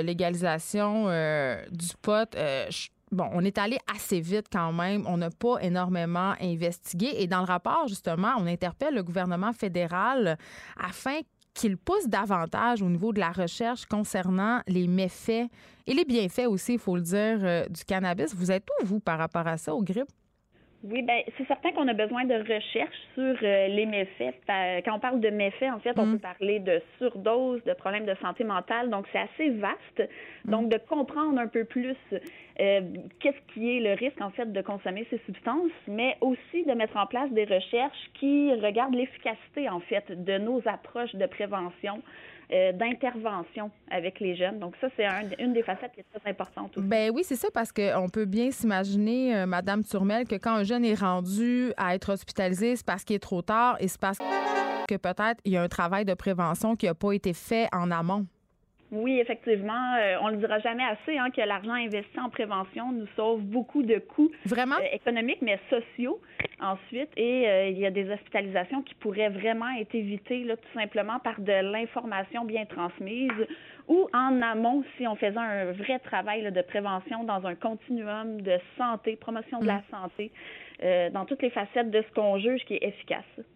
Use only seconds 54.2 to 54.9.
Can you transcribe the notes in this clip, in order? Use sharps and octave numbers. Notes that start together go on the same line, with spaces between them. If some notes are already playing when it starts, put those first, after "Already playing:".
Already playing: A3 C#4 F#4 A#4 D5
G4
G#4
G4